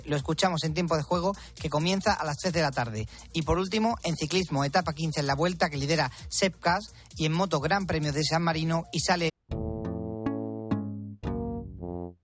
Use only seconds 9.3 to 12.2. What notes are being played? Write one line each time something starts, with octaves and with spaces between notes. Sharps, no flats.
E1 D#2 A2
F2
C#4
G#2 G#3 C#4
G#1 C#2 F#2 A#3
F2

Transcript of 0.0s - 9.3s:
Lo escuchamos en tiempo de juego que comienza a las 3 de la tarde. Y por último, en ciclismo, etapa 15 en la vuelta que lidera Sepcas y en moto Gran Premio de San Marino y sale